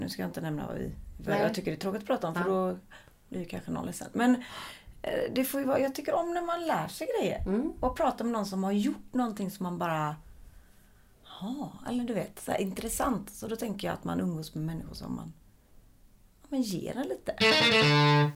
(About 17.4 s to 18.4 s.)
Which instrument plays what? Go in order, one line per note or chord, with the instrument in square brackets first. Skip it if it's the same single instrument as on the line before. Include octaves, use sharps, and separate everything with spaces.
[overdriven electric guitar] A3
D#4
A#3
A3
D3